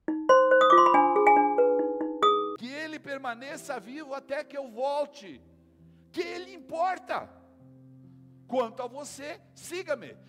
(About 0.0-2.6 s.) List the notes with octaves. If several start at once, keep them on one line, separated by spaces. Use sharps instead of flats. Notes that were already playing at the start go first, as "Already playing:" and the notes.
D#4
C5 C6
C5
D#6
F4 D6
C6
B5
D4 G#5
G#4
G#5
D4
B4
D#4
D#4
G#4 D#6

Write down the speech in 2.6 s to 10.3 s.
que ele permaneça vivo até que eu volte, que ele importa. Quanto a você, siga-me.